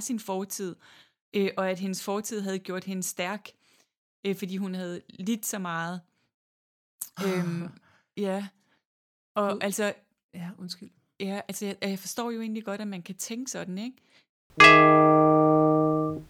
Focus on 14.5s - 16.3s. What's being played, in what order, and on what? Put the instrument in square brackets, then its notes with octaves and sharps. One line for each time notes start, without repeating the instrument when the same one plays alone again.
[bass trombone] D#3 [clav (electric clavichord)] G#4 E5 [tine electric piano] D6